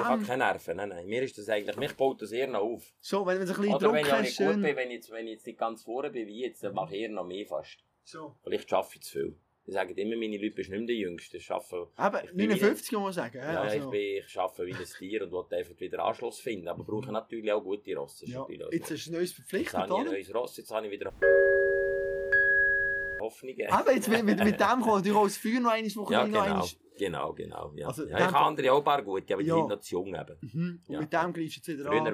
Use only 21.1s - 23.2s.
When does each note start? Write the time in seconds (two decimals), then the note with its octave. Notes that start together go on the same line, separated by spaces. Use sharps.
21.22 G4 A#4 C#5 G#6
22.32 G#6